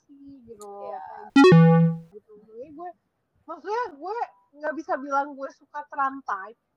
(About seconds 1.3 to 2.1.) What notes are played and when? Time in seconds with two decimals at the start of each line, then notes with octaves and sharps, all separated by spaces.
1.36 C#4
1.44 F#4
1.52 E3